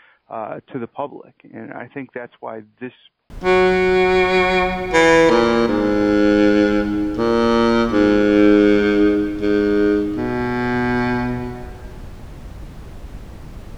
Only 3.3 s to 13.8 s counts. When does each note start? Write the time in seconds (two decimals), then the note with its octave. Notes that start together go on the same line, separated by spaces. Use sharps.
3.44 F#3
4.93 E3
5.30 A#2
5.68 G#2
7.17 A#2
7.92 G#2
9.41 G#2
10.16 B2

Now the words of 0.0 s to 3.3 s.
uh, to the public? And I think that's why this